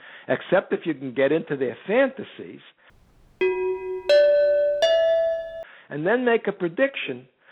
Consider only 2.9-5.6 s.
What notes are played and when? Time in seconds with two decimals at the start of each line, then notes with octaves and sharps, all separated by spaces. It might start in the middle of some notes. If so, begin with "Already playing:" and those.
3.41 F#4
4.09 D5
4.82 E5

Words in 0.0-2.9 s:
except if you can get into their fantasies